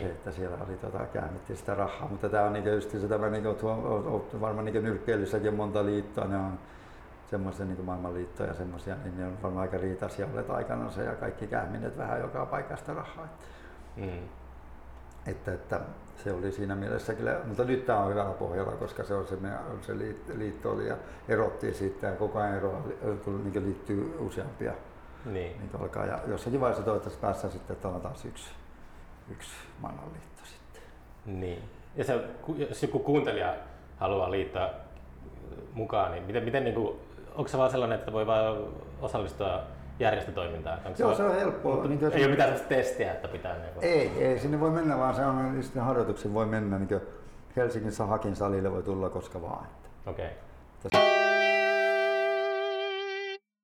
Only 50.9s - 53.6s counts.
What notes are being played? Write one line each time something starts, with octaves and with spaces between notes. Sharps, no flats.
G#3 F#4 G4 E5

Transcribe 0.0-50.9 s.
Se, että siellä oli tota, käännettiin sitä rahaa, mutta tämä on niinku just se tämä niinku, tuo, varmaan niinku nyrkkeilyssäkin on monta liittoa, ne on semmoisia niin maailmanliittoja ja semmoisia, niin ne on varmaan aika riitaisia olleet aikanaan ja kaikki kähmineet vähän joka paikasta rahaa. Mm. Että, että se oli siinä mielessä kyllä, mutta nyt tämä on hyvällä pohjalla, koska se on se, se liitto oli ja erottiin siitä ja koko ajan eroa, kun niin liittyy useampia. Niin. niin alkaa, ja jossakin vaiheessa toivottavasti päästään sitten, että on taas yksi, yksi maailmanliitto sitten. Niin. Ja se, jos joku kuuntelija haluaa liittyä mukaan, niin miten, miten niin kuin, onko se vaan sellainen, että voi vain osallistua järjestötoimintaan? Onko Joo, se on helppoa. Niin ei ole mitään sellaista testiä, että pitää... Niin kuin... Ei, ei, sinne voi mennä, vaan se on, niin sitten harjoituksen voi mennä. Niin Helsingissä Hakin salille voi tulla koska vaan. Okei. Okay.